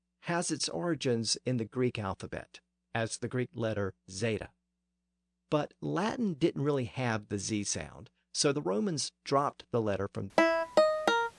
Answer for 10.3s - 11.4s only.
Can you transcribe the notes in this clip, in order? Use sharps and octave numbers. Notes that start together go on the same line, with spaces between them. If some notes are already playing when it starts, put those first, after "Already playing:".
E4
D#5
A#4